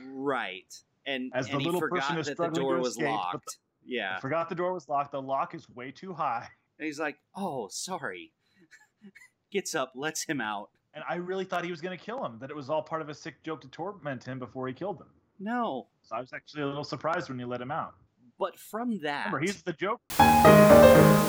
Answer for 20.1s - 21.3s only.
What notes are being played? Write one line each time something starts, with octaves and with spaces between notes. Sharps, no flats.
D#2 G#5
D#3 G#3 D#5
D#2 D5
C5
D#3 G#3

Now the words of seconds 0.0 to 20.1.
Right. And As the and he little forgot person is that the struggling door to was escape, locked. Yeah. I forgot the door was locked. The lock is way too high. And he's like, "Oh, sorry." Gets up, lets him out. And I really thought he was going to kill him, that it was all part of a sick joke to torment him before he killed him. No. So I was actually a little surprised when you let him out. But from that Remember, he's the Joker.